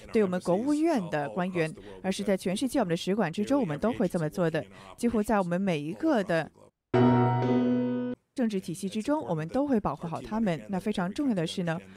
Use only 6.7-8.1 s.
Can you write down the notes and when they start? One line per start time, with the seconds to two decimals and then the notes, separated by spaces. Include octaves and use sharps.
6.94 B2 A#4 E5 F#5
7.42 B3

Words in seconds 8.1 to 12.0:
政治体系之中，我们都会保护好他们。那非常重要的是呢，